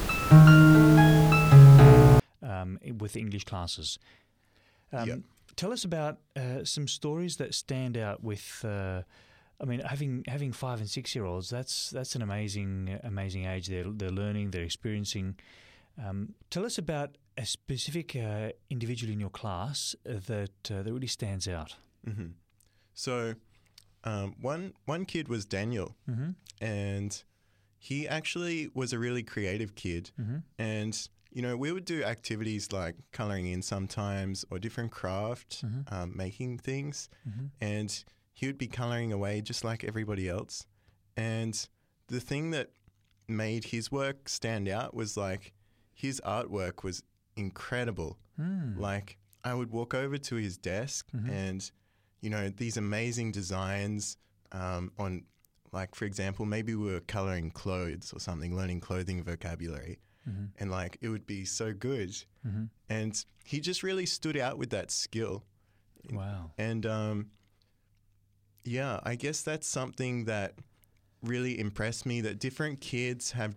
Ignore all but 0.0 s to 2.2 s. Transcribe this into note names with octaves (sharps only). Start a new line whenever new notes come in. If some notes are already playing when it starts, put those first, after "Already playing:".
E6
D#3
F6
A3
G#5
E6
C#3
B1